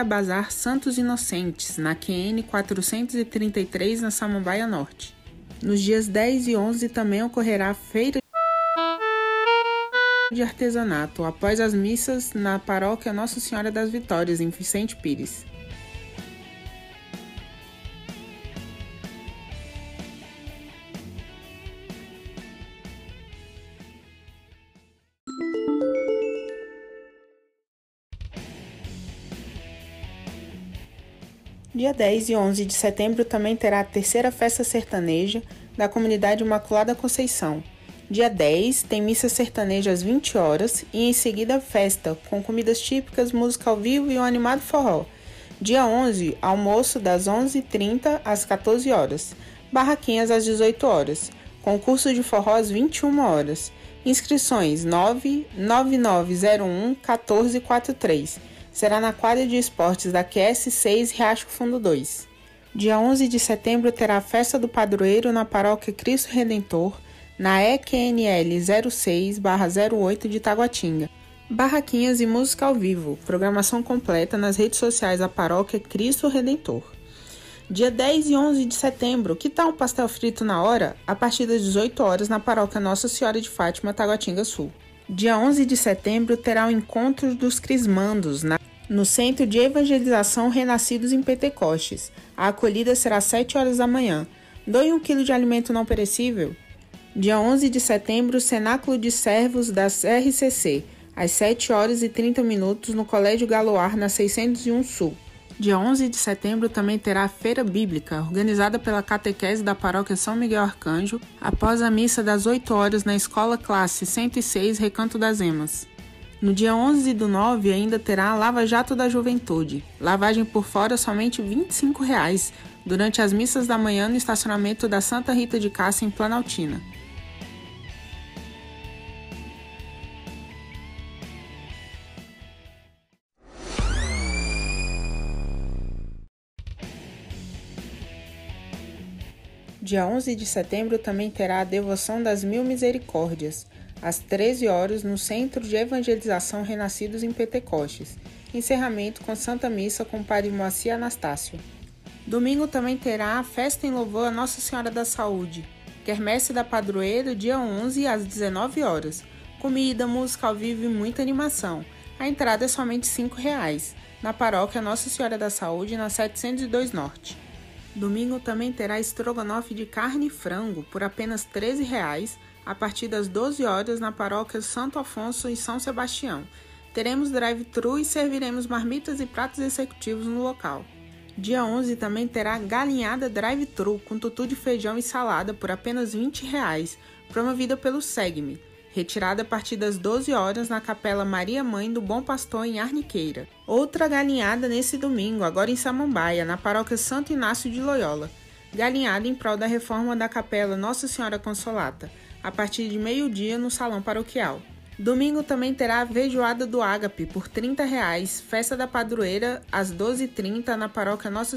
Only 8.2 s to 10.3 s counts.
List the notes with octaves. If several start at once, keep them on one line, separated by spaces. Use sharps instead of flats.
E5
E4
A4
A#4
A#4
B4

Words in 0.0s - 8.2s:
Bazar Santos Inocentes, na QN 433, na Samambaia Norte. Nos dias 10 e 11 também ocorrerá Feira